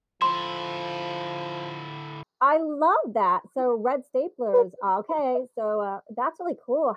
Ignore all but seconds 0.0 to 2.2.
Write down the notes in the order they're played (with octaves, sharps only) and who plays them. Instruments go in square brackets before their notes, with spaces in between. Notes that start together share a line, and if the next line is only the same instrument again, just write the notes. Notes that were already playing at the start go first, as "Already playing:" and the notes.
[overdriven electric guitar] D3 E4 [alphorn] F3 [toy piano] C6